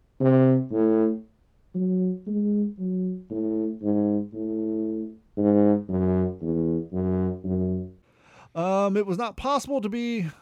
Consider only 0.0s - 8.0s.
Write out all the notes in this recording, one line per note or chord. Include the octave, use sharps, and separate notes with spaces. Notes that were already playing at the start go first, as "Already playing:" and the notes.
C3
A2
F#3
G#3
F#3
A2
G#2
A2
G#2
F#2
E2
F#2
F#2